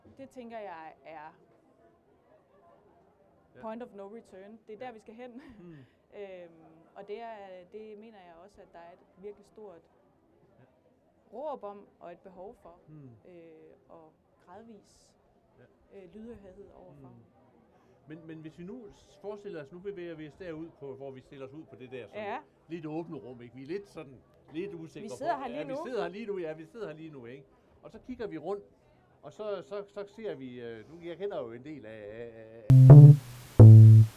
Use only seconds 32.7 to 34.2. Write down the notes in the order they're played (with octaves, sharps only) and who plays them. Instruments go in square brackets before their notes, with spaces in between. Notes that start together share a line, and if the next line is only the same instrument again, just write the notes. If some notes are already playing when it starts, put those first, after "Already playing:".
Already playing: [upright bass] C3
[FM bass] D3
A2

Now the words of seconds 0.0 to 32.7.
Det tænker jeg er point of no return. Det er der, Ja. vi skal hen. Mm. Øhm, og det, er, det mener jeg også, at der er et virkelig stort. Råb om og et behov for, Mm. øh, og gradvis Ja. øh, lydhørhed overfor. Mm. Men, men hvis vi nu forestiller os, nu bevæger vi os derud på, hvor vi stiller os ud på det der sådan Ja. lidt åbne rum, ikke? Vi er lidt sådan, lidt usikre Vi sidder på, her lige ja, nu. vi sidder her lige nu, ja, vi sidder her lige nu, ikke? Og så kigger vi rundt, og så, så, så ser vi, øh, nu jeg kender jo en del af, af,